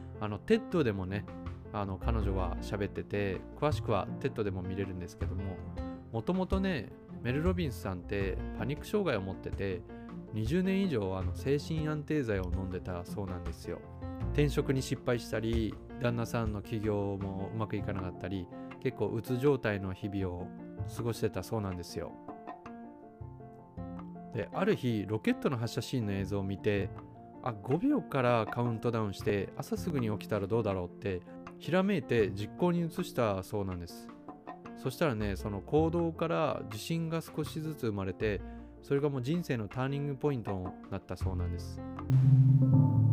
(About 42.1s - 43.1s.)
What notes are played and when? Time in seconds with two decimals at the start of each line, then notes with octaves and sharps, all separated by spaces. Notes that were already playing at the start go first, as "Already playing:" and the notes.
Already playing: C3 C4
42.25 D3
42.48 D3
42.62 C4
42.72 A2 D3 D4
42.97 A2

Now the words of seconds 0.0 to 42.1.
あの TED でもね あの彼女は喋ってて詳しくは TED でも見れるんですけども もともとねメル・ロビンスさんってパニック障害を持ってて 20年以上あの精神安定剤を飲んでたそうなんですよ。転職に失敗したり旦那さんの起業もうまくいかなかったり結構うつ状態の日々を過ごしてたそうなんですよ。である日ロケットの発射シーンの映像を見て あ5秒からカウントダウンして朝すぐに起きたらどうだろうって ひらめいて実行に移したそうなんですそしたらねその行動から自信が少しずつ生まれてそれがもう人生のターニングポイントになったそうなんです